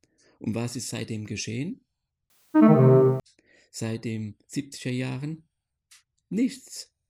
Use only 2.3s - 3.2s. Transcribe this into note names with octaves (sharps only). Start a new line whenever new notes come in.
D#4
A3
D#3
C3